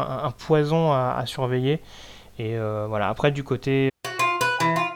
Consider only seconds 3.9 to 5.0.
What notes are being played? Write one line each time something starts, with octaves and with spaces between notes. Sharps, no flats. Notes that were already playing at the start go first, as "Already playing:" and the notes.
F#4
F4
B4
E3
F4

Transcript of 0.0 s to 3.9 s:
un, poison à, surveiller. Et euh, voilà, après du côté,